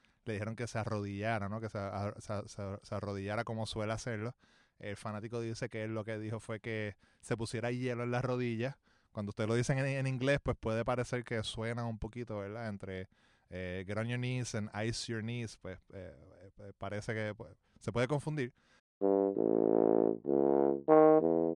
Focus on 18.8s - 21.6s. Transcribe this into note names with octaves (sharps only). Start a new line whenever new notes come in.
G2
A1
C#2
D#3
E2